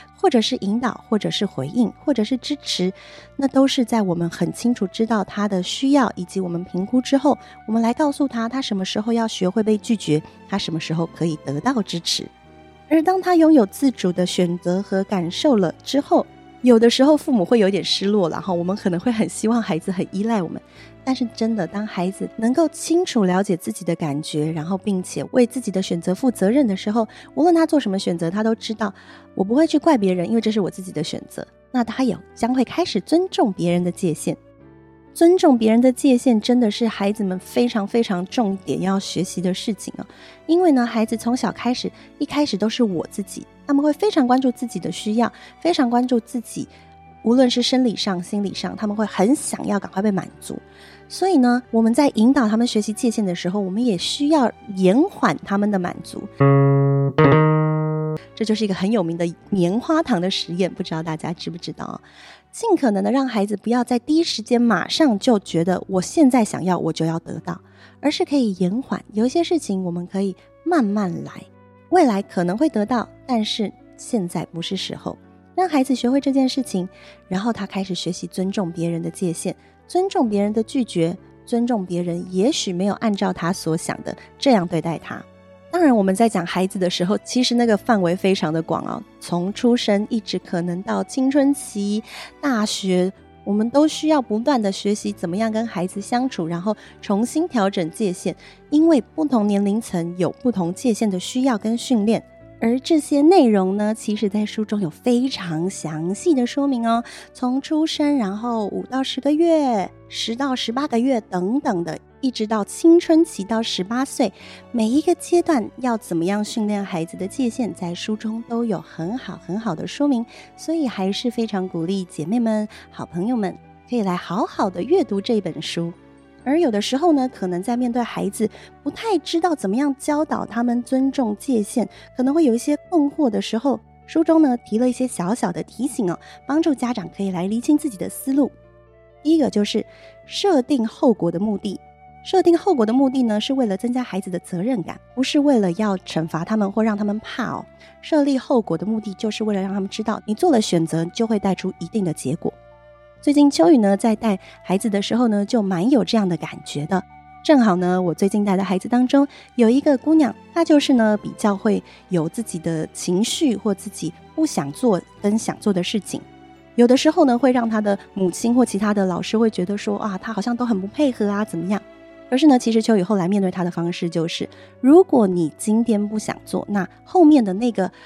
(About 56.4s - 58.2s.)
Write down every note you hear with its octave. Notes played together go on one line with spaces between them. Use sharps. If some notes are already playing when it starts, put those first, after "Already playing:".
Already playing: C#3
D#3
C#3
D#3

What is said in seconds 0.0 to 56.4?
或者是引导，或者是回应，或者是支持，那都是在我们很清楚知道他的需要，以及我们评估之后，我们来告诉他，他什么时候要学会被拒绝，他什么时候可以得到支持。而当他拥有自主的选择和感受了之后，有的时候父母会有点失落，然后我们可能会很希望孩子很依赖我们。但是真的，当孩子能够清楚了解自己的感觉，然后并且为自己的选择负责任的时候，无论他做什么选择，他都知道我不会去怪别人，因为这是我自己的选择。那他也将会开始尊重别人的界限。尊重别人的界限，真的是孩子们非常非常重点要学习的事情啊！因为呢，孩子从小开始，一开始都是我自己，他们会非常关注自己的需要，非常关注自己。无论是生理上、心理上，他们会很想要赶快被满足。所以呢，我们在引导他们学习界限的时候，我们也需要延缓他们的满足。